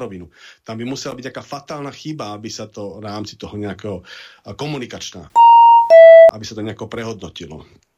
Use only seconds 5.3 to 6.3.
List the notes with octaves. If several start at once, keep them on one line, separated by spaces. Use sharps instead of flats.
A#5
E5